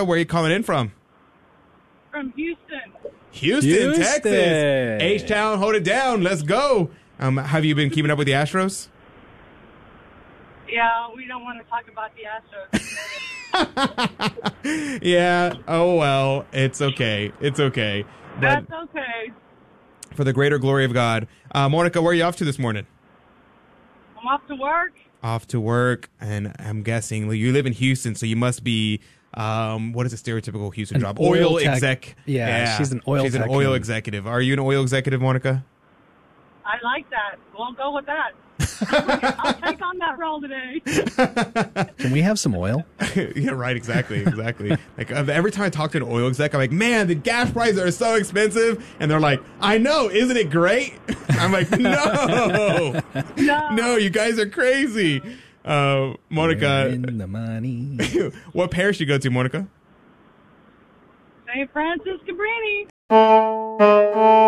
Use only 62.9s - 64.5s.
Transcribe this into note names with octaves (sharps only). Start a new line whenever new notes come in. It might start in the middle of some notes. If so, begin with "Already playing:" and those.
A3
G#3
A3